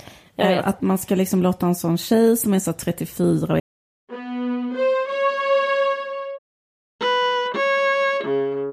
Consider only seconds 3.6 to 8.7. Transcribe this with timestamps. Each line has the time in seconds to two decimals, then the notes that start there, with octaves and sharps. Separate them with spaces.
4.12 B3
4.75 C5
5.08 C#5
7.00 B4
7.54 C#5
8.23 C#3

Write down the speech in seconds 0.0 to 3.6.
Eh, Att man ska liksom låta en sån tjej som är så här 34 och